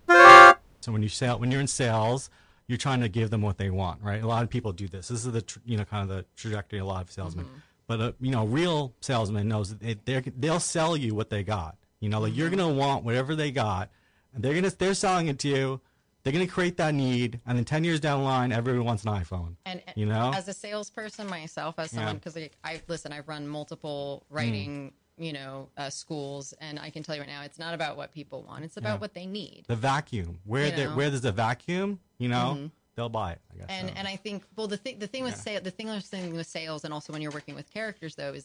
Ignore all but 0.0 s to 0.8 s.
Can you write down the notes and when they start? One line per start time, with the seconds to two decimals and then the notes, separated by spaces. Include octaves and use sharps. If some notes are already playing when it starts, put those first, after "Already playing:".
0.09 F4
0.14 C5
0.19 C#5
0.24 G4
0.29 F5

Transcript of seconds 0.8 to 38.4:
So when you sell, when you're in sales, you're trying to give them what they want, right? A lot of people do this. This is the, tr- you know, kind of the trajectory of a lot of salesmen. Mm-hmm. But, uh, you know, real salesman knows that they, they'll sell you what they got. You know, like you're mm-hmm. going to want whatever they got and they're to, they're selling it to you. They're going to create that need. And then 10 years down the line, everyone wants an iPhone. and you know, as a salesperson myself as someone Yeah. because like, i listen i've run multiple mm. writing you know uh, schools and i can tell you right now it's not about what people want it's about Yeah. what they need the vacuum where there? Mm-hmm. where there's a vacuum you know they'll buy it i guess and so. and I think well the thing the thing with Yeah. the thing with thing with sales and also when you're working with characters though is